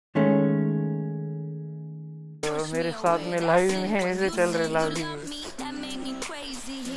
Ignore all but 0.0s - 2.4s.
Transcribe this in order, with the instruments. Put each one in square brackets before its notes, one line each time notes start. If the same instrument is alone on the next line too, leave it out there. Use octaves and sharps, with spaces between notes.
[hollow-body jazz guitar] D#3 G#3 A3 C#4